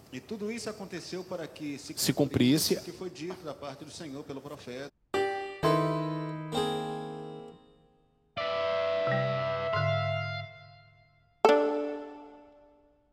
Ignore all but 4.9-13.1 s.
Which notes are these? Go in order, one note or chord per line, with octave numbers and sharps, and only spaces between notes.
G4 D5
D#3 D#4 E4 A4 B4 C6
A#3 C4 G#4
B4 D5 E5
C3 G3
G#2 D3 F5
D4 A4